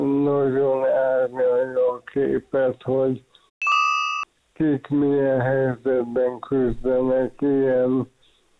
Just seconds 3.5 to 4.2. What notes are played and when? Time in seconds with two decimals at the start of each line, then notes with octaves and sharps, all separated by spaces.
3.62 E7
3.67 D6
3.72 D#6